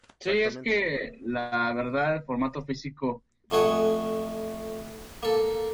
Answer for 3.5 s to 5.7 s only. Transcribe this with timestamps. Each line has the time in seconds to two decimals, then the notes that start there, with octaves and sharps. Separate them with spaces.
3.51 F2 A3 G#4 F#5
5.23 A#3 A4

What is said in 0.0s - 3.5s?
Sí, es que la verdad el formato físico,